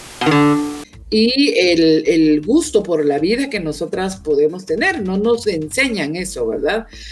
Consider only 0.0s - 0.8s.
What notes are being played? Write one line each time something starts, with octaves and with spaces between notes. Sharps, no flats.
B2
D#3
D3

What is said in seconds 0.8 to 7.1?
y el, gusto por la vida que nosotras podemos tener. No nos enseñan eso, ¿verdad?